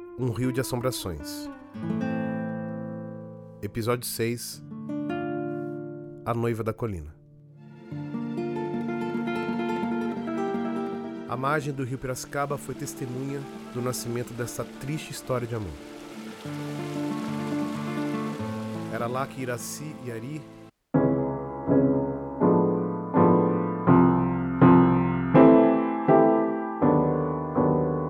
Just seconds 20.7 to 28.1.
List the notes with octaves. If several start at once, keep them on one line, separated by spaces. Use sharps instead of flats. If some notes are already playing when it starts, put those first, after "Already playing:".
C#2 C3 E3 G#3 C#4
C#2 C3 E3 G#3 C#4
A2 F3 G#3 B3 D4
A2 F3 G#3 B3 D4
C2 C3 F3
C2 C3 F3
E3 A3 C4 E4 G4
E3 A3 C4 E4 G4
D#2 D3 F#3 B3 D4
D#2 D3 F#3 B3 D4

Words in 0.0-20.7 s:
um rio de assombrações. Episódio 6 A Noiva da Colina. A margem do rio Piracicaba foi testemunha do nascimento dessa triste história de amor. Era lá que Iraci e Ari,